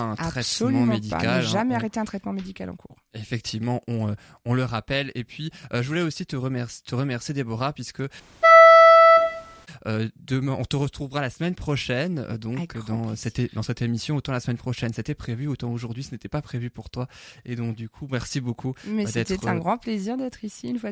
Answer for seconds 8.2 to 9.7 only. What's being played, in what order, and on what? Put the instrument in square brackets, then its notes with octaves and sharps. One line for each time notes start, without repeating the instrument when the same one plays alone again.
[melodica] E5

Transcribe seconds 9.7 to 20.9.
euh, demain, on te retrouvera la semaine prochaine. euh, donc, Avec dans cette, dans cette émission, autant la semaine prochaine, c'était prévu, autant aujourd'hui, ce n'était pas prévu pour toi. Et donc, du coup, merci beaucoup Mais c'était un grand plaisir d'être ici une fois